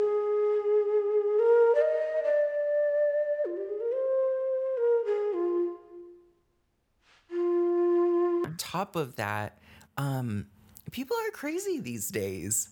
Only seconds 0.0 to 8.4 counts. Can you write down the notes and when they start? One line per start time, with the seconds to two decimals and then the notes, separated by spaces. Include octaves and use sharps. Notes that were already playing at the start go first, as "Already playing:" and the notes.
Already playing: G#4
1.39 A#4
1.75 D5
1.81 D#5
2.24 D5
3.45 F4
3.57 G4
3.69 G#4
3.80 A#4
3.92 C5
4.77 A#4
5.05 G#4
5.33 F4
7.30 F4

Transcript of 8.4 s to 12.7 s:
on top of that um people are crazy these days.